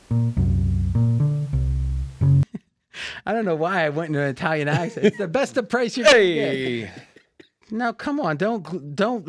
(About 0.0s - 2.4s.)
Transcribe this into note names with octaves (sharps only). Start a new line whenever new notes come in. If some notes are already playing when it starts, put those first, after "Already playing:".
A#2
C2 F#2
A#2
D3
C2
F#1 C#3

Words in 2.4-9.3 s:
I don't know why I went into an Italian accent. It's the best of price you're going to Hey. get. No, come on. Don't, don't.